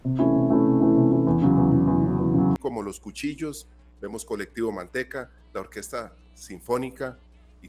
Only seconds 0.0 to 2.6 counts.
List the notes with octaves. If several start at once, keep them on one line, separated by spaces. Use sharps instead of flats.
C3
E3 A3 C#4 E4
C3
E3 A3 C#4 E4
C3
E3 A3 C#4 E4
C3
E3 A3 C#4 E4
E2
C#3 F#3
E2
C#3 F#3
E2
C#3 F#3
E2
C#3 F#3